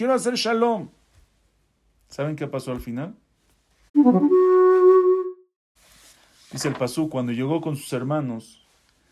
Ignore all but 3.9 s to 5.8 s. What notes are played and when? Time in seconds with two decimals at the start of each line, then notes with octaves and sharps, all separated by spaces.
3.95 D4
4.04 B3
4.12 F#3
4.21 D4
4.29 F#4